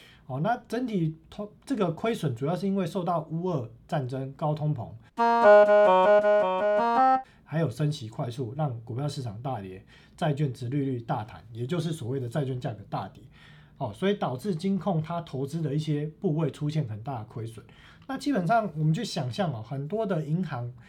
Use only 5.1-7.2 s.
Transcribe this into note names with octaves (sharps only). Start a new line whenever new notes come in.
A#3
G#3
G#3
F#3
G#3
G#3
F#3
G#3
A#3
C4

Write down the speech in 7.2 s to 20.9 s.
还有升息快速，让股票市场大跌，债券值利率大弹，也就是所谓的债券价格大跌。哦，所以导致金控它投资的一些部位出现很大的亏损。那基本上我们去想象哦，很多的银行